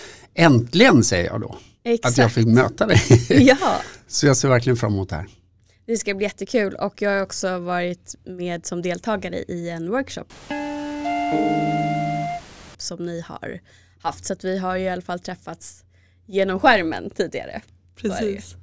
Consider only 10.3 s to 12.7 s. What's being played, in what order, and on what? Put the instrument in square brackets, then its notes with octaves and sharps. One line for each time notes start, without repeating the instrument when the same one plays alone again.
[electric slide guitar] D4 [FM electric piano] G#5
[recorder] F5
[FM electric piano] D#3 G#3 A3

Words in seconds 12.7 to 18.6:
som ni har haft så att vi har ju i alla fall träffats genom skärmen tidigare. Precis.